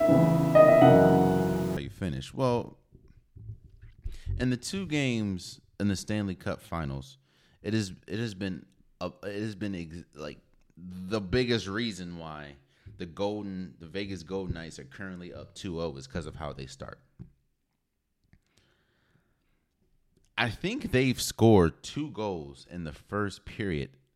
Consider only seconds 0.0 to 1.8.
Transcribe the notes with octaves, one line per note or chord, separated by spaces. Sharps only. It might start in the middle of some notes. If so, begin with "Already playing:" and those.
Already playing: E5
E2 C#3 E3
D#5
E5
F#2 C#3 E3 F#5